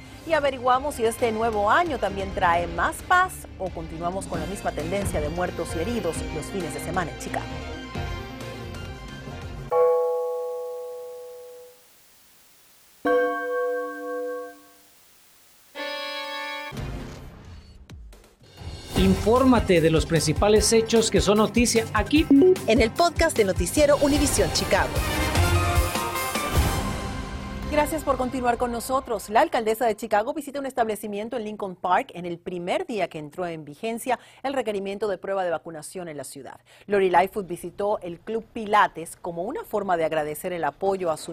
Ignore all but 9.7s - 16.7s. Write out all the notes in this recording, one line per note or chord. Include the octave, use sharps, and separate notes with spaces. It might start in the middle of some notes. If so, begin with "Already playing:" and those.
B4 D5 E5 G#5 C#6
D4 B4 F5 C#6 G6
D4 C#5